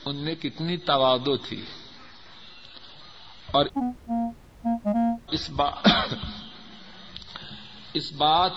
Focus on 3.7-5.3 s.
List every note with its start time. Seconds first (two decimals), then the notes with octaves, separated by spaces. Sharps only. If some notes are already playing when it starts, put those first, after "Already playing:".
3.76 C#4
3.80 B3
4.09 A#3
4.65 A#3
4.86 G#3
4.94 A#3